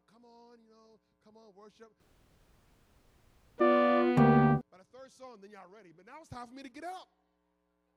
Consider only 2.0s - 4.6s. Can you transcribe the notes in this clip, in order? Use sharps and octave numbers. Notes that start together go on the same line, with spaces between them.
B3 F4 D5
D2 A#3 G4